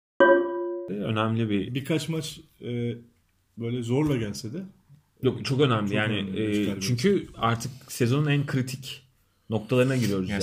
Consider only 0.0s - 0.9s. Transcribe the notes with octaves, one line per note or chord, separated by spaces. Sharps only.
F4 C#5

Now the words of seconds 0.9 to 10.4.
Önemli bir birkaç maç e, böyle zorla gelse de Yok çok önemli Çok yani önemli, e, çünkü artık sezonun en kritik noktalarına giriyoruz Yani yani.